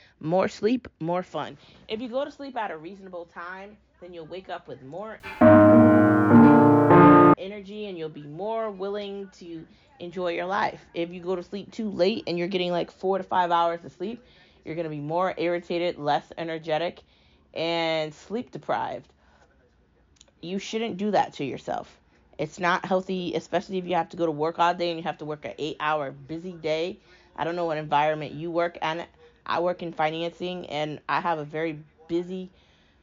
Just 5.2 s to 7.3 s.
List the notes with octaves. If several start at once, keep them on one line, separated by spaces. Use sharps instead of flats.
G#2
A#2
A#2 D3
D3 F3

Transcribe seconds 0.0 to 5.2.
More sleep, more fun. If you go to sleep at a reasonable time, then you'll wake up with more